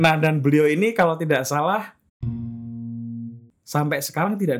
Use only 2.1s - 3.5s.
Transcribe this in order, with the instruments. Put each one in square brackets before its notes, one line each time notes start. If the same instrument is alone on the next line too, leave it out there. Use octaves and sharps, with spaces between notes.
[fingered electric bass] A#2 A#3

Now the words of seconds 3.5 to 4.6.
sampai sekarang tidak